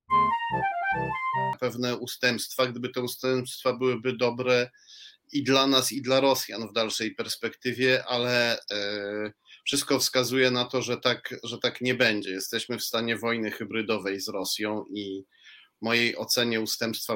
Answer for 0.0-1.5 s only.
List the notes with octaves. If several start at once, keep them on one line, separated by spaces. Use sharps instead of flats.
E2 D3 A3 C6
A#5
C2 C3 F3 A5
G5
F5
G5
C2 C3 E3 A5
C6
C3 G3 A#5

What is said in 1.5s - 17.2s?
pewne ustępstwa, gdyby te ustępstwa byłyby dobre i dla nas, i dla Rosjan w dalszej perspektywie, ale wszystko wskazuje na to, że tak, że tak nie będzie. Jesteśmy w stanie wojny hybrydowej z Rosją i mojej ocenie ustępstwa